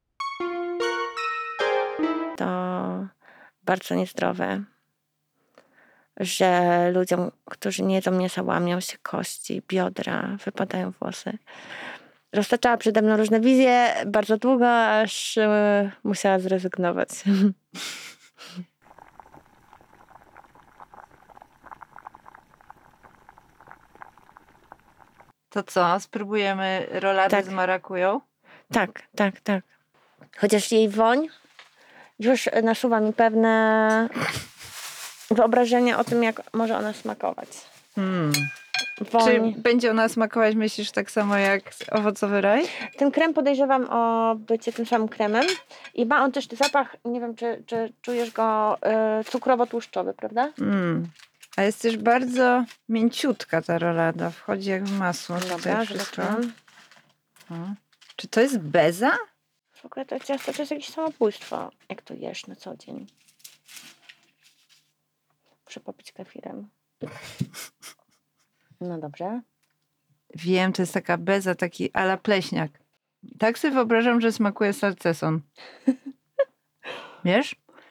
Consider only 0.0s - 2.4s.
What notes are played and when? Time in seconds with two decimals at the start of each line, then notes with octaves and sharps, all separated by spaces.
0.20 C#6
0.40 F4
0.80 A#4 C#6 F#6
1.17 E6 A#6 D#7
1.59 G#4 A#4 C5 D5 G5 G#5
1.99 D#4 E4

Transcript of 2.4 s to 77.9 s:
to bardzo niezdrowe. Że ludziom, którzy nie jedzą mięsa, łamią się kości, biodra, wypadają włosy. Roztaczała przede mną różne wizje bardzo długo, aż e, musiała zrezygnować. To co? Spróbujemy rolady Tak. z marakują? Tak, tak, tak. Chociaż jej woń już nasuwa mi pewne wyobrażenie o tym, jak może ona smakować. Hmm. Woń. Czy będzie ona smakować, myślisz, tak samo jak owocowy raj? Ten krem podejrzewam o bycie tym samym kremem i ma on też zapach, nie wiem, czy, czy czujesz go y, cukrowo-tłuszczowy, prawda? Mm. A jest też bardzo mięciutka ta rolada. Wchodzi jak w masło. Dobra, Tutaj wszystko. zobaczyłam. O. Czy to jest beza? W ogóle to ciasto to jest jakieś samobójstwo, jak to jesz na co dzień. Muszę popić kefirem. No dobrze. Wiem, to jest taka beza, taki ala pleśniak. Tak sobie wyobrażam, że smakuje salceson. Wiesz?